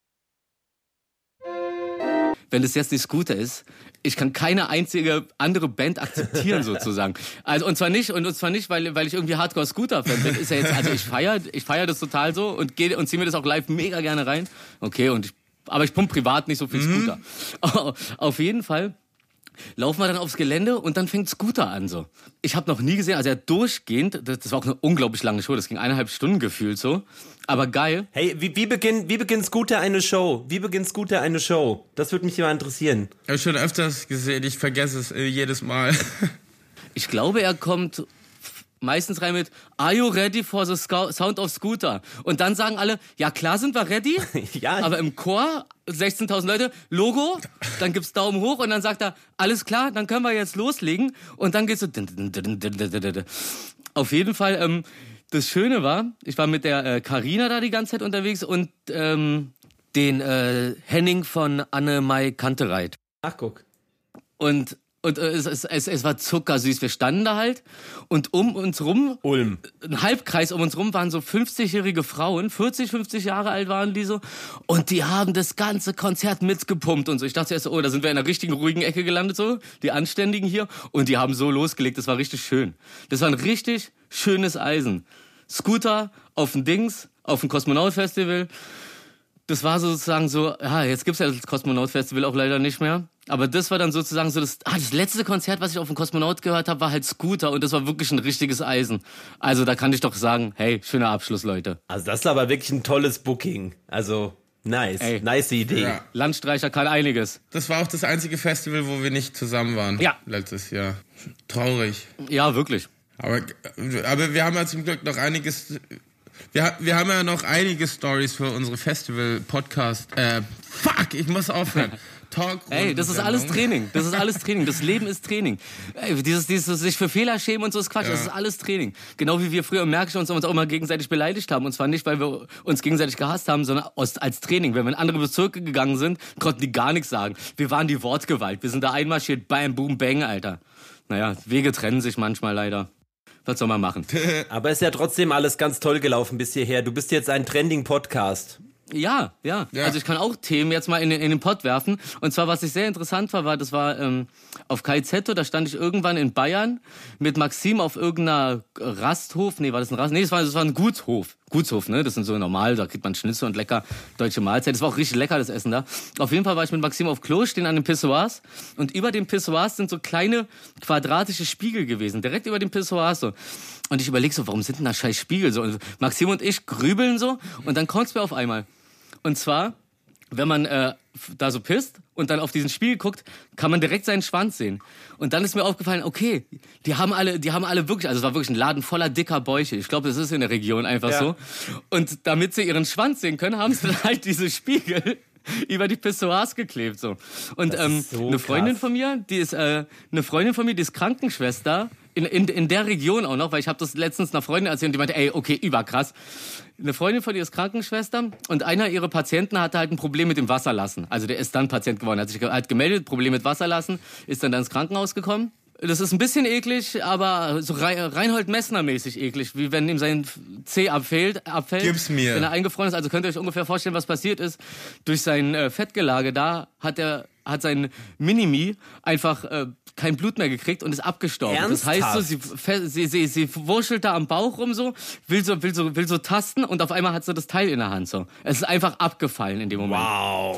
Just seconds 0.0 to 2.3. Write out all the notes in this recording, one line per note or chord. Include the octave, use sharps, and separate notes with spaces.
F4 C5
C4 D#4 G4 A#4 E5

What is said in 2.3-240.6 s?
wenn das jetzt nicht Scooter ist, ich kann keine einzige andere Band akzeptieren sozusagen. Also und zwar nicht und, und zwar nicht, weil weil ich irgendwie Hardcore Scooter Fan bin. Ist ja jetzt also ich feier ich feier das total so und gehe und ziehe mir das auch live mega gerne rein. Okay und ich, aber ich pump privat nicht so viel mhm. Scooter. Mhm. Auf jeden Fall laufen wir dann aufs Gelände und dann fängt Scooter an so. Ich habe noch nie gesehen, also er durchgehend, das, war auch eine unglaublich lange Show, das ging eineinhalb Stunden gefühlt so, aber geil. Hey, wie, wie, beginnt, wie beginnt Scooter eine Show? Wie beginnt Scooter eine Show? Das würde mich immer interessieren. Ich habe schon öfters gesehen, ich vergesse es äh, jedes Mal. ich glaube, er kommt meistens rein mit Are you ready for the Sound of Scooter? Und dann sagen alle, ja klar sind wir ready, ja. aber im Chor 16.000 Leute, Logo, dann gibt's Daumen hoch und dann sagt er, alles klar, dann können wir jetzt loslegen und dann geht's so auf jeden Fall ähm, das Schöne war, ich war mit der Karina äh, da die ganze Zeit unterwegs und ähm, den äh, Henning von Anne Mai Kantereit. Ach guck. Und und äh, es, es, es, es war zuckersüß. Wir standen da halt und um uns rum, Ulm. ein Halbkreis um uns rum waren so 50-jährige Frauen, 40, 50 Jahre alt waren die so. Und die haben das ganze Konzert mitgepumpt und so. Ich dachte erst, oh, da sind wir in einer richtigen ruhigen Ecke gelandet, so, die Anständigen hier. Und die haben so losgelegt, das war richtig schön. Das war ein richtig schönes Eisen. Scooter auf dem Dings, auf dem Kosmonaut-Festival. Das war sozusagen so, ja, jetzt gibt's ja das Kosmonaut-Festival auch leider nicht mehr. Aber das war dann sozusagen so das, ah, das letzte Konzert, was ich auf dem Kosmonaut gehört habe, war halt Scooter und das war wirklich ein richtiges Eisen. Also da kann ich doch sagen, hey, schöner Abschluss, Leute. Also das ist aber wirklich ein tolles Booking. Also nice, Ey, nice Idee. Ja. Landstreicher kann einiges. Das war auch das einzige Festival, wo wir nicht zusammen waren. Ja. Letztes Jahr. Traurig. Ja, wirklich. Aber, aber wir haben ja zum Glück noch einiges wir, wir haben ja noch einige Stories für unsere Festival-Podcast. Äh, fuck, ich muss aufhören. Talk Ey, das ist alles Training. Das ist alles Training. Das Leben ist Training. Ey, dieses, dieses sich für Fehler schämen und so ist Quatsch. Ja. Das ist alles Training. Genau wie wir früher im Märkischen uns, uns auch immer gegenseitig beleidigt haben. Und zwar nicht, weil wir uns gegenseitig gehasst haben, sondern aus, als Training. Wenn wir in andere Bezirke gegangen sind, konnten die gar nichts sagen. Wir waren die Wortgewalt. Wir sind da einmarschiert. Bam, boom, bang, Alter. Naja, Wege trennen sich manchmal leider. Was soll man machen? Aber ist ja trotzdem alles ganz toll gelaufen bis hierher. Du bist jetzt ein Trending-Podcast. Ja, ja, ja, Also ich kann auch Themen jetzt mal in, in den Pott werfen. Und zwar, was ich sehr interessant war, war, das war ähm, auf KZ, da stand ich irgendwann in Bayern mit Maxim auf irgendeiner Rasthof. Nee, war das ein Rast? Nee, das war, das war ein Gutshof. Gutshof, ne? Das sind so normal, da kriegt man Schnitzel und lecker deutsche Mahlzeit. Das war auch richtig lecker, das Essen da. Auf jeden Fall war ich mit Maxim auf Klo, stehen an den Pissoirs. Und über den Pissoirs sind so kleine quadratische Spiegel gewesen. Direkt über den Pissoirs so. Und ich überlege so, warum sind denn da scheiß Spiegel so? Und Maxim und ich grübeln so. Und dann kommt's mir auf einmal. Und zwar, wenn man äh, da so pisst und dann auf diesen Spiegel guckt, kann man direkt seinen Schwanz sehen. Und dann ist mir aufgefallen, okay, die haben alle, die haben alle wirklich, also es war wirklich ein Laden voller dicker Bäuche. Ich glaube, das ist in der Region einfach ja. so. Und damit sie ihren Schwanz sehen können, haben sie dann halt diese Spiegel über die Pissoirs geklebt so. Und ähm, so eine Freundin krass. von mir, die ist äh, eine Freundin von mir, die ist Krankenschwester in, in, in der Region auch noch, weil ich habe das letztens einer Freundin erzählt und die meinte, ey, okay, überkrass. Eine Freundin von ihr ist Krankenschwester und einer ihrer Patienten hatte halt ein Problem mit dem Wasserlassen. Also der ist dann Patient geworden, hat sich halt gemeldet, Problem mit Wasserlassen, ist dann, dann ins Krankenhaus gekommen. Das ist ein bisschen eklig, aber so Reinhold Messner mäßig eklig, wie wenn ihm sein C abfällt, abfällt. Gib's mir. Wenn er eingefroren ist, also könnt ihr euch ungefähr vorstellen, was passiert ist. Durch sein äh, Fettgelage da hat er hat sein Minimi einfach äh, kein Blut mehr gekriegt und ist abgestorben. Ernsthaft? Das heißt so, sie, sie, sie, sie wurschtelt da am Bauch rum so, will so, will so, will so tasten und auf einmal hat sie das Teil in der Hand so. Es ist einfach abgefallen in dem Moment. Wow.